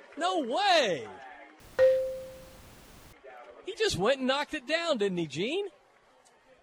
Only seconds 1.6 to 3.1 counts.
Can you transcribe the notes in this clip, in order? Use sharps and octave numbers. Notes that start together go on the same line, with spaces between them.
C5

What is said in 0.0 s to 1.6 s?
No way.